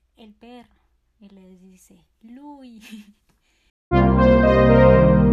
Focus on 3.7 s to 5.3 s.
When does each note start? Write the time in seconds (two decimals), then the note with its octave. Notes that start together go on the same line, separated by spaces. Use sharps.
3.91 C2 C3 G3 A#3 F4
4.17 C5
4.42 D#5
4.69 A#4
4.94 C2 C3 D#3 G3 A#3 C5